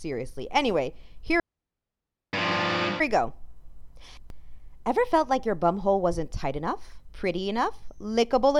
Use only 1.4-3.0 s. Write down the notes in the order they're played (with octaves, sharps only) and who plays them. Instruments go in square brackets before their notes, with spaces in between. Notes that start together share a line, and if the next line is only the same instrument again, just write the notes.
[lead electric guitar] G2 F3